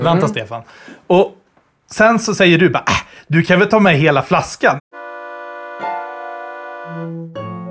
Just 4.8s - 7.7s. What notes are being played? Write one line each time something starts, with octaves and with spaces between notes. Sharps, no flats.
D4 F4 B4
A#4 F5 F#5 A5
E3
A2 F3 C#5